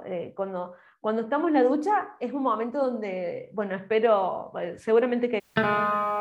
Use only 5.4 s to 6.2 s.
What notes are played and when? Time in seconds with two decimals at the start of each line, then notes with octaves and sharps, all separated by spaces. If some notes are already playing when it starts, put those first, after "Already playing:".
5.57 A3
5.63 G#3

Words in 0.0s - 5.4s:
Eh, cuando, cuando estamos en la ducha es un momento donde, bueno, espero, seguramente que